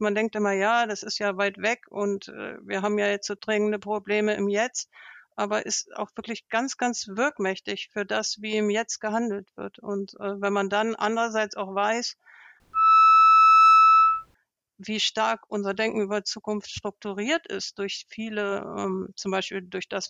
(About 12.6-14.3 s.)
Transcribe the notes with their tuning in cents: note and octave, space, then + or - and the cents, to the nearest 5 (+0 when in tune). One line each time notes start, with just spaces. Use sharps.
E6 -10